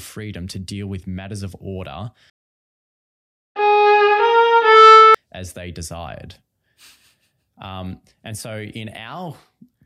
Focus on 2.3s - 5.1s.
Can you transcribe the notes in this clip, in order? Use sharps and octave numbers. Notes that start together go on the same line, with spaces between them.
G#4
A#4
A4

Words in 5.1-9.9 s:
as they desired. Um, and so, in our